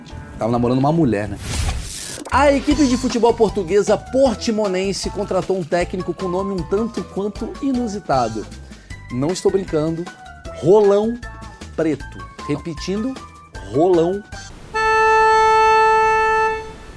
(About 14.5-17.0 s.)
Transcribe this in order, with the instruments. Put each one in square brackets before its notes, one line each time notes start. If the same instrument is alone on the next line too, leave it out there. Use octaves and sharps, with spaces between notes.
[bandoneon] A4 A5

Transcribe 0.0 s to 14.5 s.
tava namorando uma mulher, né? A equipe de futebol portuguesa Portimonense contratou um técnico com nome um tanto quanto inusitado. Não estou brincando, Rolão Preto. Repetindo, Rolão